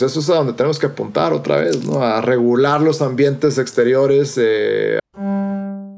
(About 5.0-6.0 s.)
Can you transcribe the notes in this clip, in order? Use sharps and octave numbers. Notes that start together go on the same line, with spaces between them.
G3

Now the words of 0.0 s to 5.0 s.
eso es a donde tenemos que apuntar otra vez, ¿no? A regular los ambientes exteriores, eh,